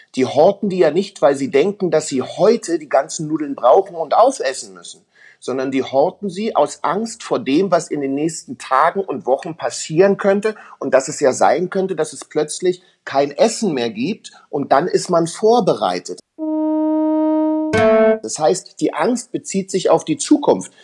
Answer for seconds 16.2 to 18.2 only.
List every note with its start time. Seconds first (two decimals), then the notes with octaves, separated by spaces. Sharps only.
16.40 D#4
17.73 A3 A#3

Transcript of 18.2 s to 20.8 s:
Das heißt, die Angst bezieht sich auf die Zukunft.